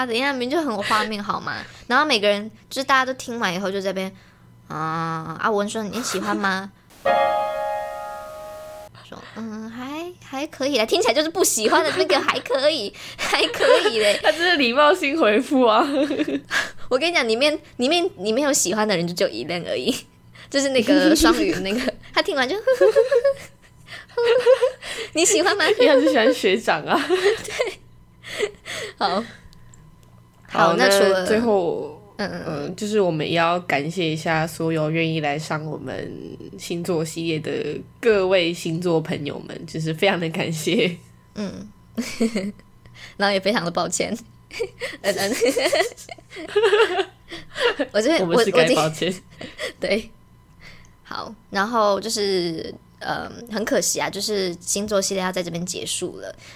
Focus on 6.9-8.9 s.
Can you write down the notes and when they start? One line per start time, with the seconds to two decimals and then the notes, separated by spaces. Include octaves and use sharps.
7.05 C#5 D#5 F5 G#5